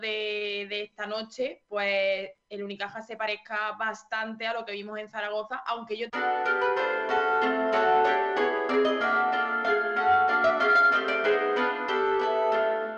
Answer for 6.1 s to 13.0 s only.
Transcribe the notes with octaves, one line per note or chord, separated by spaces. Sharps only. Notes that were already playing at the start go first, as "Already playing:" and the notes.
B3 D4 F#4 A4 A#4
B3 D4 G4 A#4
B4
A3 D4 F4 C5
C#4 F#4 A4
A3 C4 F4
A3 D4 F#4 A4 C#5
D4 G4 C#5
B3 E4 G#4 C#5
C4 D#4 G#4 D5
D#5
A#3 D4 F#4 E5
A#3 D4 F4 A4
A3 D4 F4 G#4 F5
C#4 F#4 A4 F#5
A#3 D4 F#4 F5
E5
C#4 F4 G#4 F5
F5
A3 C4 G4 D#5
D5
B3 D#4 G#4 C5
B3 D4 F4 B4
D4 G4 A4
B3 E4 A4
A3 D4 F4